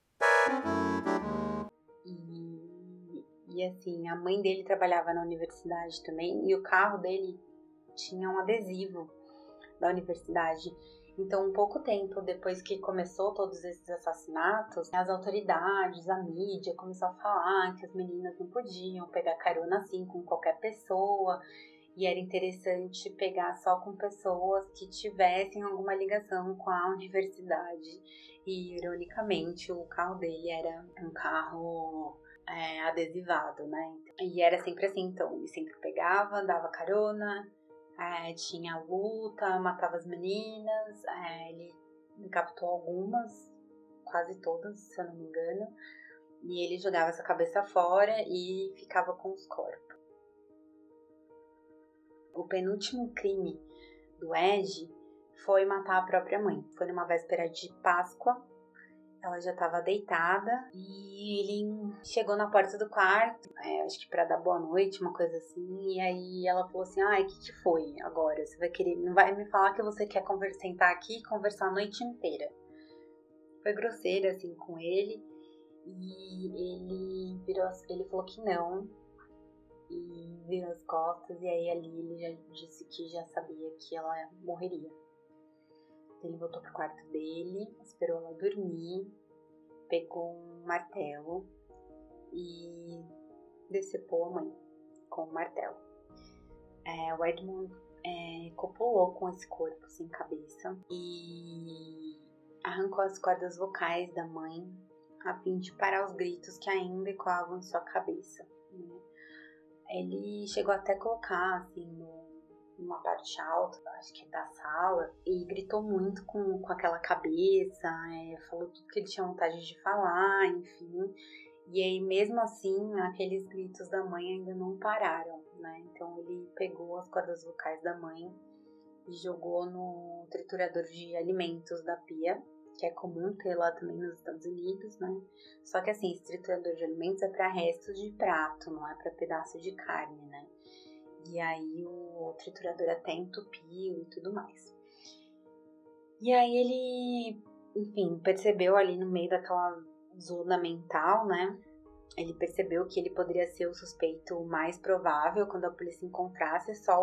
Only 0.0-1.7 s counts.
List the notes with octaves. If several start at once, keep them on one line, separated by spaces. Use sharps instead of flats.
A#4 B4 C#5 D5 E5 G#5
C4 C#4
F#2 A3 E4
F#3 A3 D4 E4 G4
D#2 G#3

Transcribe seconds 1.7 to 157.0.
e, e assim, a mãe dele trabalhava na universidade também e o carro dele tinha um adesivo da universidade. Então, pouco tempo depois que começou todos esses assassinatos, as autoridades, a mídia começou a falar que as meninas não podiam pegar carona assim com qualquer pessoa e era interessante pegar só com pessoas que tivessem alguma ligação com a universidade. E, ironicamente, o carro dele era um carro é, adesivado, né? E era sempre assim, então, ele sempre pegava, dava carona, é, tinha luta, matava as meninas, é, ele captou algumas, quase todas, se eu não me engano, e ele jogava essa cabeça fora e ficava com os corpos. O penúltimo crime do Ed foi matar a própria mãe. Foi numa véspera de Páscoa, ela já estava deitada e ele chegou na porta do quarto, é, acho que para dar boa noite, uma coisa assim. E aí ela falou assim: "Ai, o que, que foi agora? Você vai querer, não vai me falar que você quer conversar, sentar aqui e conversar a noite inteira?" Foi grosseira assim com ele e ele virou, ele falou que não e virou as costas e aí ali ele já disse que já sabia que ela morreria. Ele voltou pro quarto dele, esperou ela dormir, pegou um martelo e decepou a mãe com o martelo. É, o Edmund é, copulou com esse corpo sem cabeça e arrancou as cordas vocais da mãe a fim de parar os gritos que ainda ecoavam em sua cabeça. Né? Ele chegou até a colocar assim no numa parte alta, acho que da sala, e gritou muito com, com aquela cabeça, é, falou tudo que ele tinha vontade de falar, enfim. E aí, mesmo assim, aqueles gritos da mãe ainda não pararam, né? Então ele pegou as cordas vocais da mãe e jogou no triturador de alimentos da pia, que é comum ter lá também nos Estados Unidos, né? Só que assim, esse triturador de alimentos é para restos de prato, não é para pedaço de carne, né? E aí o triturador até entupiu e tudo mais. E aí ele, enfim, percebeu ali no meio daquela zona mental, né? Ele percebeu que ele poderia ser o suspeito mais provável quando a polícia encontrasse só